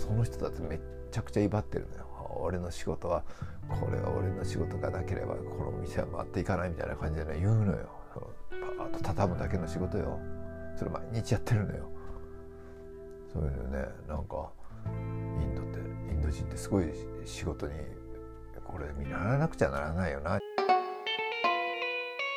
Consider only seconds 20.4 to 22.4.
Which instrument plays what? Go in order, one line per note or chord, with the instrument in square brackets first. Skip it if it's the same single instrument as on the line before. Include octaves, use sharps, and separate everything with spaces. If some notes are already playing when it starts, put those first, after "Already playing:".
Already playing: [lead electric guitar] G#4
[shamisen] G4
F#4
[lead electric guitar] A4
A4
A#4
[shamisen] F4 [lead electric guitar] B4
[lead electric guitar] A#4
B4
C#5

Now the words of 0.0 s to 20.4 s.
その人たちめっちゃくちゃ威張ってるのよ。俺の仕事はこれは俺の仕事がなければこの店は回っていかないみたいな感じでね言うのよ。パーッと畳むだけの仕事よ。それ毎日やってるのよ。そういうのねなんかインドってインド人ってすごい仕事にこれ見習わなくちゃならないよな。